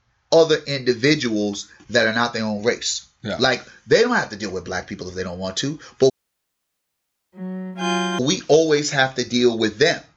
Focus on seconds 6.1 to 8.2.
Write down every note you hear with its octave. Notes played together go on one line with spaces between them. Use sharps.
F#3
F#3 F4 G#5 G6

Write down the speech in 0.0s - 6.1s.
other individuals that are not their own race. Yeah. Like they don't have to deal with black people if they don't want to, but